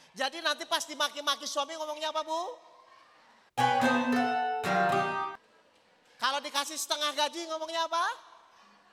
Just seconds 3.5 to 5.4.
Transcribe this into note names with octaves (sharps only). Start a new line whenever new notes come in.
B4 C#5 G5 G#5
B3 D#4 C5 A5
A4 F#5
D#3 F#3 G3 F4
D#4 G4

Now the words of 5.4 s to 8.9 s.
Kalau dikasih setengah gaji ngomongnya apa?